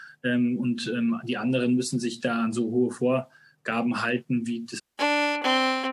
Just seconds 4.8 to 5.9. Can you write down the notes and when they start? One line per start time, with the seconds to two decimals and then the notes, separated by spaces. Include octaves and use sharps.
4.98 D4
5.43 C4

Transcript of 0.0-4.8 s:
ähm, und ähm, die anderen müssen sich da an so hohe Vorgaben halten, wie das